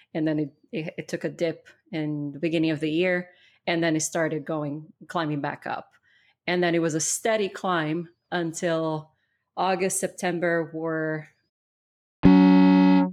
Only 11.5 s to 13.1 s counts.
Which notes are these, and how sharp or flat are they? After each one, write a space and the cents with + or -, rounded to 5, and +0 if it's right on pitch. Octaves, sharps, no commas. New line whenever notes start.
F#3 +5 C#4 +35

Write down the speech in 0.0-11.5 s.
and then it, it, it took a dip in the beginning of the year and then it started going climbing back up. And then it was a steady climb until august september were